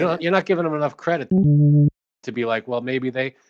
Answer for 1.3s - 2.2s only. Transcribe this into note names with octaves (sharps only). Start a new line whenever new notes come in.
F#3
G3
D3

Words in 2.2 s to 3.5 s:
to be like, well, maybe they